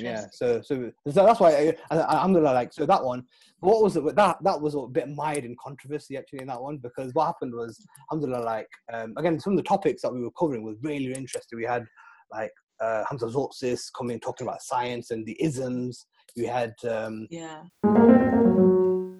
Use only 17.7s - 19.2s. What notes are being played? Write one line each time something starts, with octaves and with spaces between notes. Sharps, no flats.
G#3
A#3
C4
C4
A#3
F#3
F#3